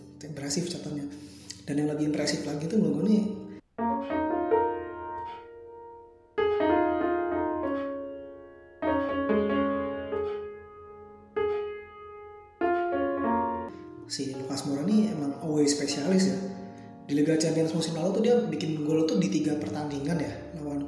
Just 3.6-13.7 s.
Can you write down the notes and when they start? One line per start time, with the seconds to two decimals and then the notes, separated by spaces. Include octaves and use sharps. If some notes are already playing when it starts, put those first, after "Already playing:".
3.78 A#3
3.90 C#4
4.10 D#4
4.30 F4
4.51 A#4
6.38 G#4
6.60 D#4
6.70 F4
7.01 F4
7.31 D#4
7.63 C#4
8.82 D#4
8.87 C#4
9.09 C#4
9.29 G#3
9.50 C#4
10.12 G#4
11.36 G#4
12.61 F4
12.92 C#4
13.17 C#4
13.24 A#3